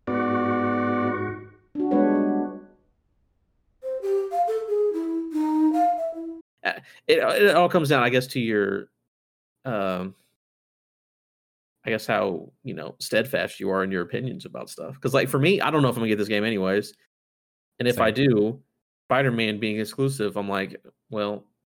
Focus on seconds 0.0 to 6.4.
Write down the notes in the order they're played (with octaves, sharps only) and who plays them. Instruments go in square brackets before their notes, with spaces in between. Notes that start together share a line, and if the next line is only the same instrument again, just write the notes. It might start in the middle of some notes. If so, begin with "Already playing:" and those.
[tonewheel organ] G#2 F#4 [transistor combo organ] B3 D5
[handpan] D4 F#4
G3 G#3 B3 D4 B4 C#5
D4 F#4
[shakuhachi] C5
G4
F5
A4
G#4
E4
D#4
F5
E5
E4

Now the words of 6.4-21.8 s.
Uh, It, it all comes down, I guess, to your, um, I guess how you know steadfast you are in your opinions about stuff. Because like for me, I don't know if I'm gonna get this game anyways, and if I do, Spider-Man being exclusive, I'm like, well,